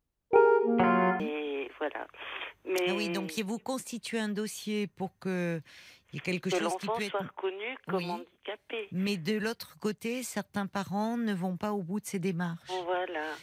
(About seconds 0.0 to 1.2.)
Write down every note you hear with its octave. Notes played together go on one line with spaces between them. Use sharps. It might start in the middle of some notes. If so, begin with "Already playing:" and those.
G4 G#4 A#4
A#3
F#3 F4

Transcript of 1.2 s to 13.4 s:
Et voilà. Mais ah oui, donc vous constituez un dossier pour que il y ait quelque chose qui peut être reconnu comme handicapé. Mais de l'autre côté, certains parents ne vont pas au bout de ces démarches. Voilà.